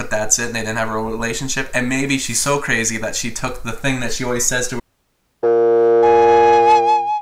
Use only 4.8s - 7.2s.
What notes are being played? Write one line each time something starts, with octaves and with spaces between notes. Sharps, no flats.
A#2
G#5